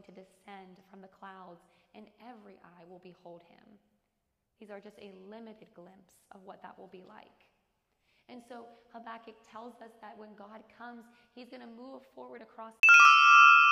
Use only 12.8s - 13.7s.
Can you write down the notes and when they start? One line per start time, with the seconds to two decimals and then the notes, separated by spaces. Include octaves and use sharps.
12.83 E7
12.89 F6
12.94 D#7
13.00 D6
13.05 E6